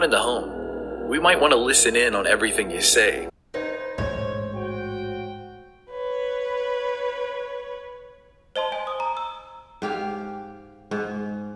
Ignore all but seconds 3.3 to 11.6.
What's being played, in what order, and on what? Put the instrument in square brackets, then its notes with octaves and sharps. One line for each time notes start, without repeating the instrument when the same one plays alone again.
[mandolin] D#4 [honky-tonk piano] B4 C5 G#6
[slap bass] A1 G#2 G#3 [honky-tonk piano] C5 [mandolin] C#5
[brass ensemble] F#4 G5
[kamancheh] B4 C#5
[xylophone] C5 D#5 A5 C6
D#5 G#5
D#6
A#5
E6
[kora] G#2 G4 F5
G#2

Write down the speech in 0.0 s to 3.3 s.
in the home? We might want to listen in on everything you say,